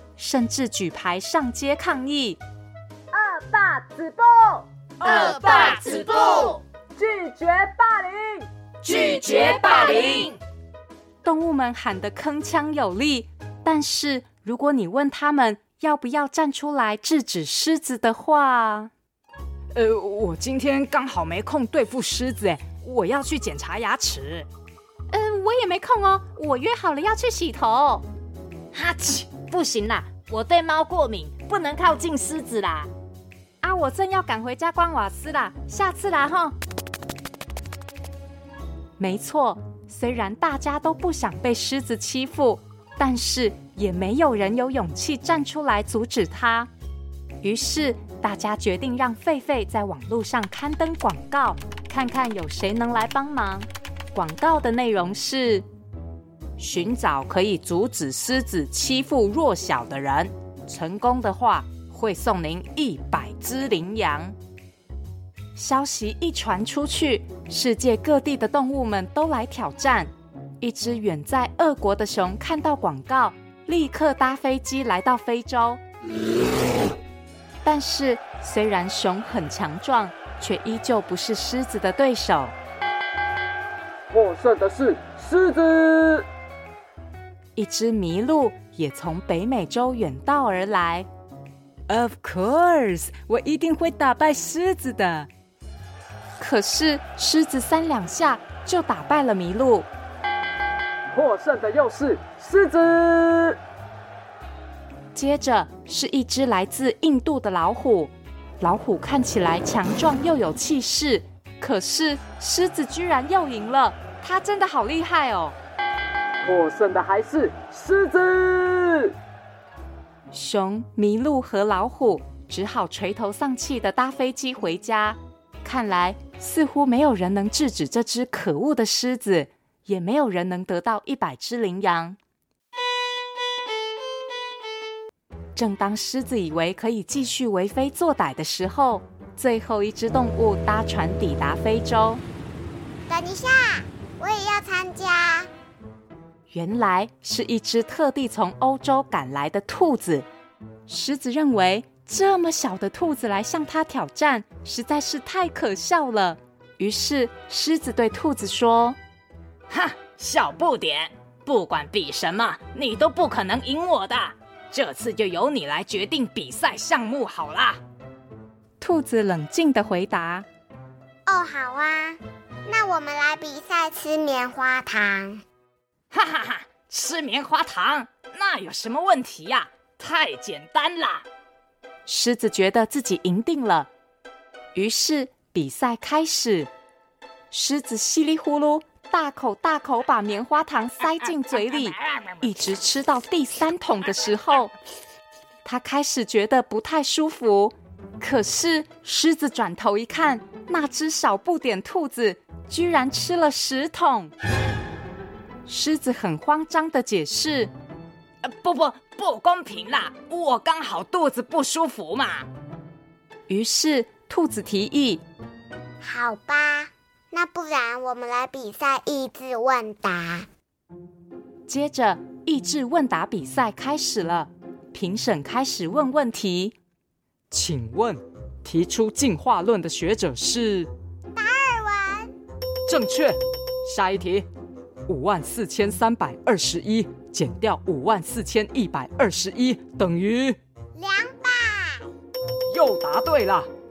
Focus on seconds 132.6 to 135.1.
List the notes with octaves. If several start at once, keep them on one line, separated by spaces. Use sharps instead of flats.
B4
B4
A4
C5
B4
A4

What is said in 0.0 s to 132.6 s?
甚至举牌上街抗议。恶霸止步！恶霸止步！拒绝霸凌！拒绝霸凌！动物们喊得铿锵有力，但是如果你问他们要不要站出来制止狮子的话，呃，我今天刚好没空对付狮子，哎，我要去检查牙齿。嗯、呃，我也没空哦，我约好了要去洗头。哈切，不行啦，我对猫过敏，不能靠近狮子啦。啊，我正要赶回家关瓦斯啦，下次啦哈。没错，虽然大家都不想被狮子欺负，但是也没有人有勇气站出来阻止他。于是。大家决定让狒狒在网络上刊登广告，看看有谁能来帮忙。广告的内容是：寻找可以阻止狮子欺负弱小的人，成功的话会送您一百只羚羊。消息一传出去，世界各地的动物们都来挑战。一只远在俄国的熊看到广告，立刻搭飞机来到非洲。但是，虽然熊很强壮，却依旧不是狮子的对手。获胜的是狮子。一只麋鹿也从北美洲远道而来。Of course，我一定会打败狮子的。可是，狮子三两下就打败了麋鹿。获胜的又是狮子。接着是一只来自印度的老虎，老虎看起来强壮又有气势，可是狮子居然又赢了，它真的好厉害哦！获胜的还是狮子。熊、麋鹿和老虎只好垂头丧气的搭飞机回家。看来似乎没有人能制止这只可恶的狮子，也没有人能得到一百只羚羊。